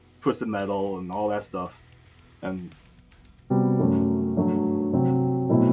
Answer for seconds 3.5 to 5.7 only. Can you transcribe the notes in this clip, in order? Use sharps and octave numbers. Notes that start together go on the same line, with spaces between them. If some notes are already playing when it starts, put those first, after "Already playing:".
Already playing: C3 G3 B3 F#4
F#2 F#3 A3
G2 F#3 A3
C3 F#3 C4
B2 F#3 A3 C4 E4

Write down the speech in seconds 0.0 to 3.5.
Twisted Metal and all that stuff. And